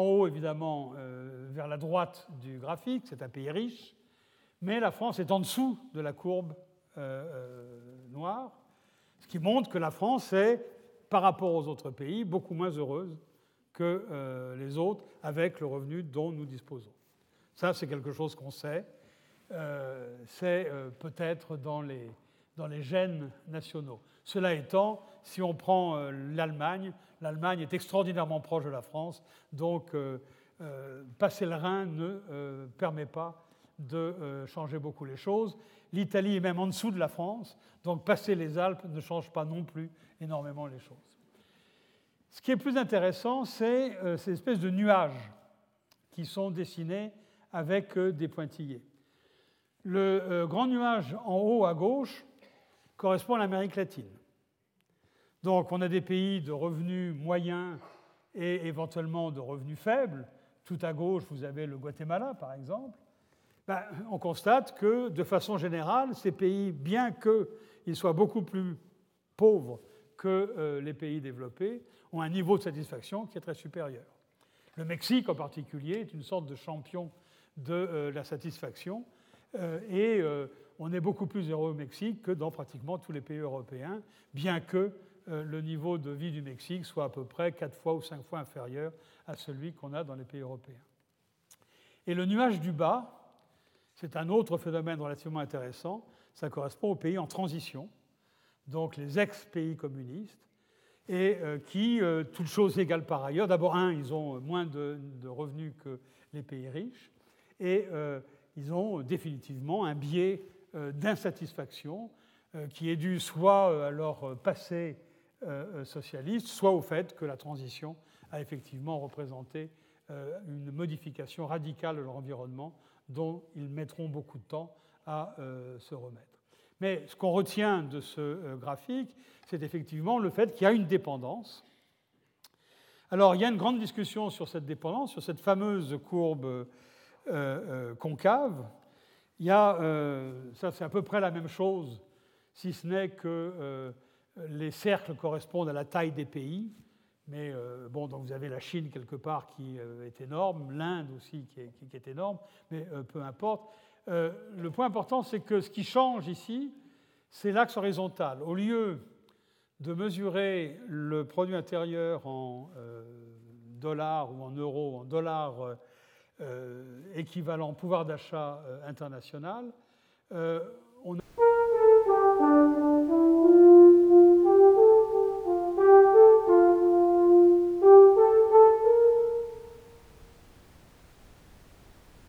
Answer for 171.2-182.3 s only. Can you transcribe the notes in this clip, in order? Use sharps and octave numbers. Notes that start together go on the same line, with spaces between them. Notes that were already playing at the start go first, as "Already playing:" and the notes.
A#4
A4
G4
D4
D4
E4
F4
F4
G4
A4
G4
F4
G4
A4
F4
F4
G4
A4
A4
A#4